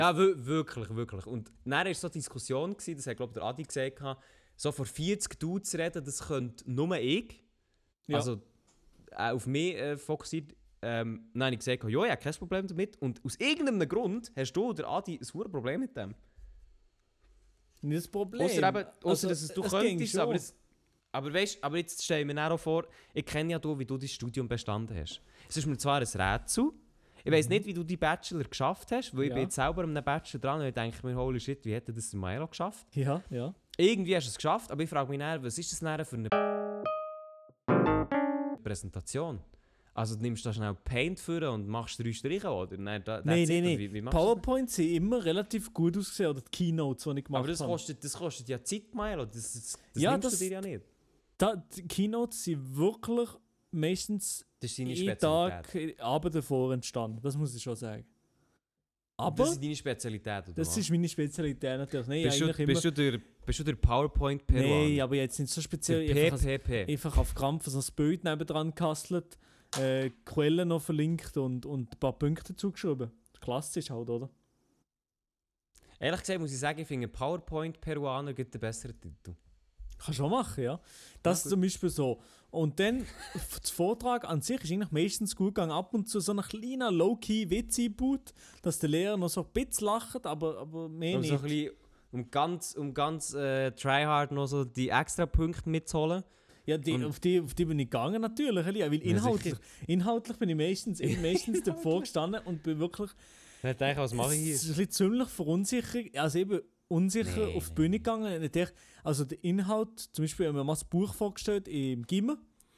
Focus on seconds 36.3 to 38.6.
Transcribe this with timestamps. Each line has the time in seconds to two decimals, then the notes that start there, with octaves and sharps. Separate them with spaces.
36.32 G#3 D5 E5 G5
36.86 D#5
37.68 B2 D3 F3 G3
37.86 G#1 D#3 A5
38.12 C#4 D4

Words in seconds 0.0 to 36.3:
Ja, wir- wirklich, wirklich. Und dann war so eine Diskussion, gewesen, das hat glaube ich der Adi gesagt, gehabt, so vor 40 Dudes reden, das könnte nur ich. Ja. Also äh, auf mich äh, fokussiert. Ähm, dann habe ich gesagt, ja, ich habe kein Problem damit. Und aus irgendeinem Grund hast du oder Adi ein Problem mit dem. Nicht das Problem. Außer eben, ausser, Also, dass es du es könntest, aber, es, aber weißt, aber jetzt stell ich mir auch vor, ich kenne ja du, wie du dein Studium bestanden hast. Es ist mir zwar ein Rätsel, ich weiß nicht, wie du die Bachelor geschafft hast, weil ich Ja. bin jetzt selber an einem Bachelor dran und ich denke mir, holy shit, wie hätte das der Milo geschafft? Ja, ja. Irgendwie hast du es geschafft, aber ich frage mich dann, was ist das für eine